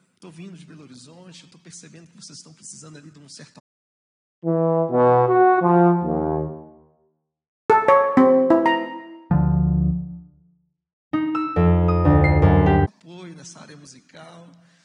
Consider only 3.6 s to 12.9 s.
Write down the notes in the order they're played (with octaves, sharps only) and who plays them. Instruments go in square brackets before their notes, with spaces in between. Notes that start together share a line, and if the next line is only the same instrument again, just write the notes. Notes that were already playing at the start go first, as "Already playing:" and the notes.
[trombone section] E3
B2
F#4
F3
D#2
[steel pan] A4
C#5
C4
E4
A#5
[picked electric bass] D2 D3 F3
[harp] D#4
E6
F2
D#6
D2
C7
F#2
G4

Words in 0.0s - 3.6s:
estou vindo de Belo Horizonte, estou percebendo que vocês estão precisando ali de um certo